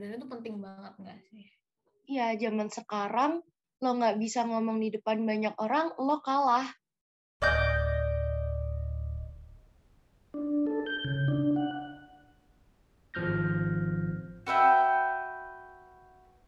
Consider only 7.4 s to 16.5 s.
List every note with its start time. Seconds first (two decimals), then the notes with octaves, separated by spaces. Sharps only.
7.42 D1 D5 D#5 G6
10.34 D4
10.67 A4
10.86 G6
11.05 C#3
11.28 D4
11.56 F#5
13.14 G#1 F3 F6 G6 A#6
14.46 F#4 B4 E5 G5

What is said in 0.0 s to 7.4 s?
Dan itu penting banget nggak sih? Iya, zaman sekarang lo nggak bisa ngomong di depan banyak orang, lo kalah.